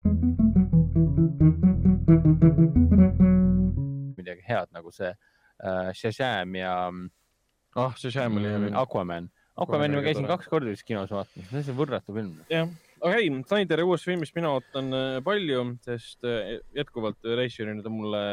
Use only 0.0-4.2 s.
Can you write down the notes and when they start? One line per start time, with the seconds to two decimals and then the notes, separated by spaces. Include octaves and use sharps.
0.05 E2 G#3
0.23 B3
0.38 E1 A3
0.56 F#3
0.72 E1 E3
0.96 E3
1.07 C#3
1.17 E3
1.40 E2 D#3
1.63 F#3
1.74 E1
1.85 F#3
2.08 E1 E3
2.25 D#3
2.41 C#3 E3
2.58 E3
2.76 E2 B3
2.91 G#3
2.98 F#3
3.09 E1
3.20 F#3
3.43 E1
3.77 C#3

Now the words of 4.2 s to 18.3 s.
midagi head nagu see äh, Shazam ja. ah oh,, Shazam oli mm, Aquaman. Aquamani ma käisin kaks korda vist kinos vaatamas, see on võrratu film. jah, aga ei, Snyderi uuest filmist mina ootan äh, palju, sest äh, jätkuvalt režissöörina ta mulle